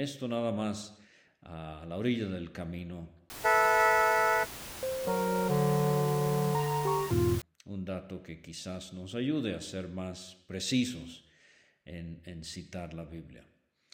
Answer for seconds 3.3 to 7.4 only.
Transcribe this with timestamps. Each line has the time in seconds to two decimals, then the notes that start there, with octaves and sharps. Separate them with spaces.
3.44 A4 B4 E5
4.83 C5
5.07 F#3 A#4
5.49 D3
6.55 A#5
6.85 G4 C#6
7.11 E2 G#2 B2 F4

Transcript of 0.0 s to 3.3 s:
Esto nada más a la orilla del camino,